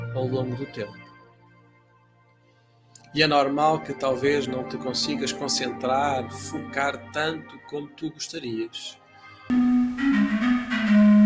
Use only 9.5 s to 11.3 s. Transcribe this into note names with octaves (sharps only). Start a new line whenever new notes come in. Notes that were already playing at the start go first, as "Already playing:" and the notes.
Already playing: B3
C#4
G#3
A3
B3
A3
G#3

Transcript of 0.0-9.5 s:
ao longo do tempo. E é normal que talvez não te consigas concentrar, focar tanto como tu gostarias.